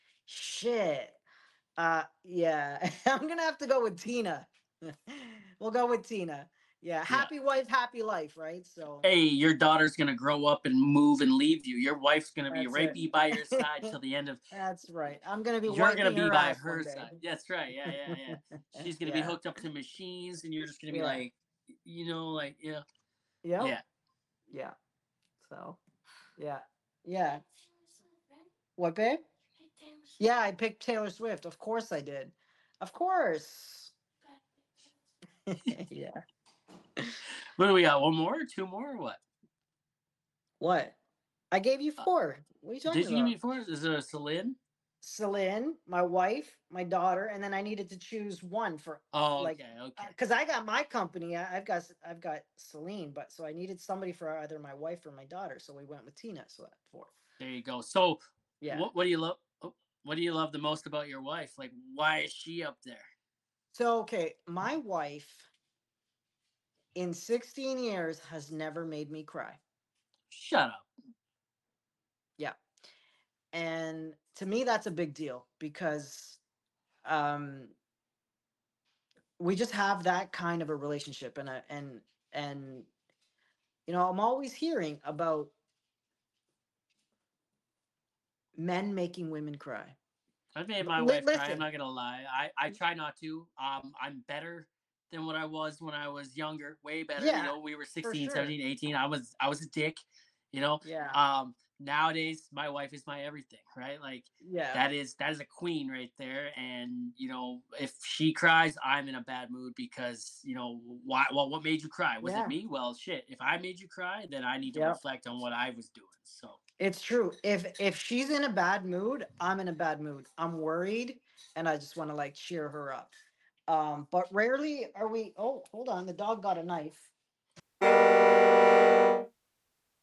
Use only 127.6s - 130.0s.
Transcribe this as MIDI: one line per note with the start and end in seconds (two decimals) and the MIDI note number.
127.83 129.18 55
127.83 129.18 56
127.83 129.18 58
127.83 129.18 59
127.83 129.18 66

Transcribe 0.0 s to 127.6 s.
shit. Uh, yeah, I'm gonna have to go with Tina. we'll go with Tina. Yeah, happy wife, happy life, right? So hey, your daughter's gonna grow up and move and leave you. Your wife's gonna be right it. be by your side till the end of. that's right. I'm gonna be. You're gonna be by her side. That's right. Yeah, yeah, yeah. She's gonna be hooked up to machines, and you're just gonna be Yeah. like, you know, like yeah, Yep. yeah. Yeah. So, yeah. Yeah. What, babe? Yeah, I picked Taylor Swift. Of course I did. Of course. yeah. What do we got? One more two more or what? What? I gave you four. What are you talking Uh, Did you give about? me four? Is it a Celine? Celine, my wife, my daughter, and then I needed to choose one for Oh, Like, okay, okay. because I got my company. I, I've got I've got Celine, but so I needed somebody for either my wife or my daughter. So we went with Tina. So that's four. There you go. So, Yeah. what, what do you love? oh, What do you love the most about your wife? Like, why is she up there? So okay, my wife in 16 years has never made me cry. Shut up. Yeah. And to me that's a big deal because um we just have that kind of a relationship and a, and and you know, I'm always hearing about men making women cry. I've made my wife cry. I'm not gonna lie. I I try not to. Um, I'm better than what I was when I was younger. Way better. Yeah, you know, we were 16, sure. 17, 18. I was I was a dick. You know. Yeah. Um, nowadays my wife is my everything. Right. Like yeah. that is that is a queen right there. And you know, if she cries, I'm in a bad mood because you know why? Well, what made you cry? Was Yeah. it me? Well, shit. If I made you cry, then I need to Yep. reflect on what I was doing. So. It's true. If if she's in a bad mood, I'm in a bad mood. I'm worried and I just want to like cheer her up. Um, but rarely are we oh, hold on, the dog got a knife.